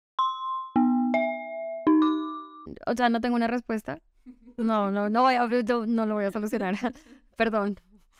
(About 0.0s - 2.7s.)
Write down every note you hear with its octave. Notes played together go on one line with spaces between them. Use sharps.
C6
B3
E5
D#4
D6